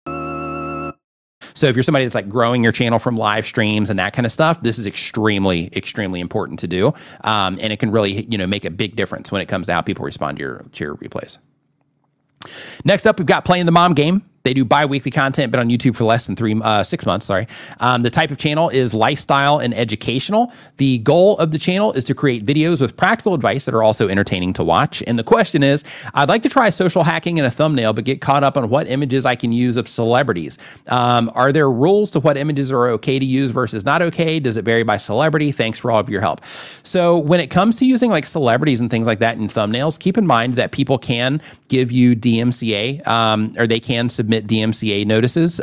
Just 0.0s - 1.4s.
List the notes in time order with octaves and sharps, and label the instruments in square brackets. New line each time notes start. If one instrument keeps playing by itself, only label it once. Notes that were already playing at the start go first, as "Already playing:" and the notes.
[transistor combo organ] D#2 C#4 F4 E6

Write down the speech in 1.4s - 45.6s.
So if you're somebody that's like growing your channel from live streams and that kind of stuff this is extremely extremely important to do. Um, and it can really you know make a big difference when it comes to how people respond to your to your replays. Next up we've got playing the mom game They do bi-weekly content, but on YouTube for less than three, uh, six months. Sorry. Um, the type of channel is lifestyle and educational. The goal of the channel is to create videos with practical advice that are also entertaining to watch. And the question is, I'd like to try social hacking in a thumbnail, but get caught up on what images I can use of celebrities. Um, are there rules to what images are okay to use versus not okay? Does it vary by celebrity? Thanks for all of your help. So when it comes to using like celebrities and things like that in thumbnails, keep in mind that people can give you DMCA um, or they can submit DMCA notices